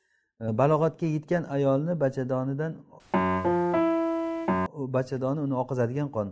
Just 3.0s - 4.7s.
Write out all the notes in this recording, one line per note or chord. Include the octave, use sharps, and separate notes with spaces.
F#2
F3
E4
F#2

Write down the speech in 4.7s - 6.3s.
bachadoni uni oqizadigan qon.